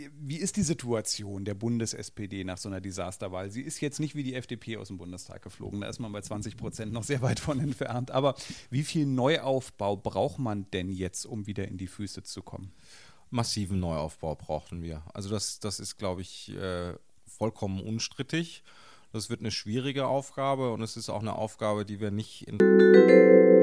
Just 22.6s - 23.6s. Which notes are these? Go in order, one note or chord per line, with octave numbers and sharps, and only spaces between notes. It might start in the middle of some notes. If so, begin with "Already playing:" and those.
Already playing: G3 C4 E4 F#4 A4
F#4 A4
F#3 C4 E4 G4 B4
A4 C5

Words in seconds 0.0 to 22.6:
wie ist die Situation der Bundes-SPD nach so einer Desasterwahl? Sie ist jetzt nicht wie die FDP aus dem Bundestag geflogen. Da ist man bei 20 Prozent noch sehr weit von entfernt. Aber wie viel Neuaufbau braucht man denn jetzt, um wieder in die Füße zu kommen? Massiven Neuaufbau brauchten wir. Also das, das ist, glaube ich, äh, vollkommen unstrittig. Das wird eine schwierige Aufgabe und es ist auch eine Aufgabe, die wir nicht in